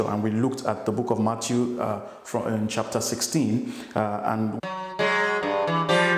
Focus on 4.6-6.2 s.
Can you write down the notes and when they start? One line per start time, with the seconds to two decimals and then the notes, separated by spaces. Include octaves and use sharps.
4.63 F#3
4.99 F#3 G#3
5.43 G2
5.67 E3
5.89 F3 G3 G4